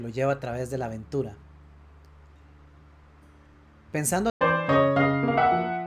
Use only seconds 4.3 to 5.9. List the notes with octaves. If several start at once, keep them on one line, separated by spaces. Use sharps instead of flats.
E3 C5 D5
C#3 C#5 D#5
C#3 D#5 F5
A#3 F5
E5 F#5
F3